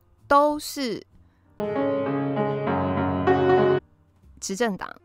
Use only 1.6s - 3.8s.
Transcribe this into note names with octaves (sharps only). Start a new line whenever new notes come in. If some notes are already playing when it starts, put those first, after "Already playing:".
Already playing: G#3 A4
C#4
C#3
G#3
F#2
F#2
C#3 F#4
F#4
G#3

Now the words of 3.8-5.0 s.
执政党，